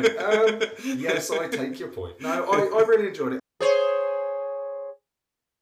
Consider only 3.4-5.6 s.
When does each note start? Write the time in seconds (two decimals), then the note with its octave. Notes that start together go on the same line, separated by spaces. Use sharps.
3.60 G#4 C5 C#5